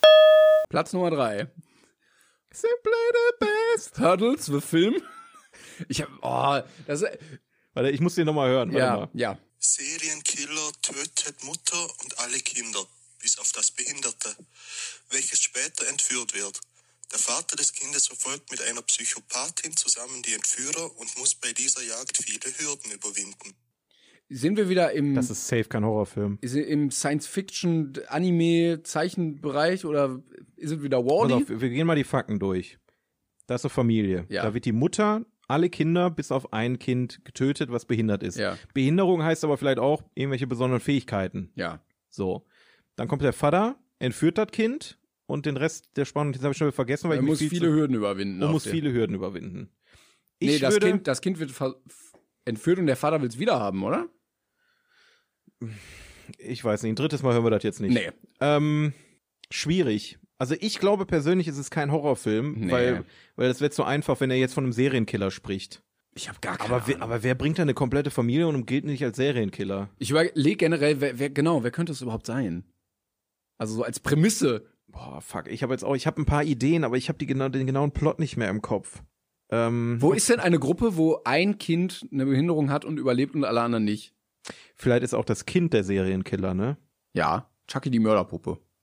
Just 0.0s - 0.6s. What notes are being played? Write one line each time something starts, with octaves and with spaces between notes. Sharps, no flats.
D#5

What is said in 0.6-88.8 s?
Platz Nummer drei. Simply the best. Hurdles, the Film. Ich hab, oh, das, Warte, ich muss den nochmal hören. Warte ja, mal. ja. Serienkiller tötet Mutter und alle Kinder, bis auf das Behinderte, welches später entführt wird. Der Vater des Kindes verfolgt mit einer Psychopathin zusammen die Entführer und muss bei dieser Jagd viele Hürden überwinden. Sind wir wieder im, Das ist safe kein Horrorfilm. ist im Science-Fiction, Anime, Zeichenbereich oder ist es wieder Pass Wally? auf, wir gehen mal die Fakten durch. Da ist eine Familie. Ja. Da wird die Mutter, alle Kinder bis auf ein Kind getötet, was behindert ist. Ja. Behinderung heißt aber vielleicht auch irgendwelche besonderen Fähigkeiten. Ja. So. Dann kommt der Vater, entführt das Kind und den Rest der Spannung, das habe ich schon wieder vergessen, weil Er ich muss viele Hürden überwinden. auf muss der- viele Hürden überwinden. Ich Nee, das würde, Kind, das Kind wird entführt und der Vater will es wieder haben, oder? ich weiß nicht, ein drittes Mal hören wir das jetzt nicht. Nee. Ähm, schwierig. Also ich glaube persönlich ist es kein Horrorfilm, Nee. weil, weil das wird so einfach, wenn er jetzt von einem Serienkiller spricht. Ich habe gar keine Aber wer, aber wer bringt da eine komplette Familie und gilt nicht als Serienkiller? Ich überlege generell, wer, wer, genau, wer könnte es überhaupt sein? Also so als Prämisse. Boah, fuck, ich habe jetzt auch, ich habe ein paar Ideen, aber ich habe die genau, den genauen Plot nicht mehr im Kopf. Ähm, Wo ist denn eine Gruppe, wo ein Kind eine Behinderung hat und überlebt und alle anderen nicht? vielleicht ist auch das Kind der Serienkiller, ne? Ja, Chucky die Mörderpuppe.